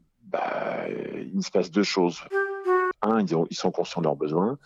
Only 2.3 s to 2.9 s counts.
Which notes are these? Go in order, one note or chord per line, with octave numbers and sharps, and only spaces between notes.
G4
F#4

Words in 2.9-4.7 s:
Un, ils, ont, ils sont conscients de leurs besoins